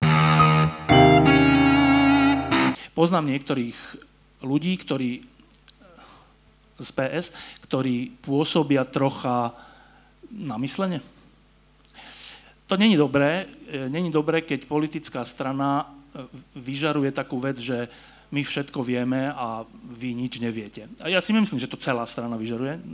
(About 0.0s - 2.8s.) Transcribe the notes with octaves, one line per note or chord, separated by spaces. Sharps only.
D#2
D#6
D#2 C3 F5 F#7
C#4
C4 E4